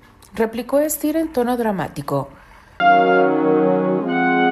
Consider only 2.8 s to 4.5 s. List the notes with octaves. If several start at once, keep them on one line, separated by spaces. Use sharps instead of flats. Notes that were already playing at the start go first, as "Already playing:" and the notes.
Already playing: D#3 F#3 C#4 F5
F3 G#3 C4 F#5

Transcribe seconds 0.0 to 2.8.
replicó Estir en tono dramático.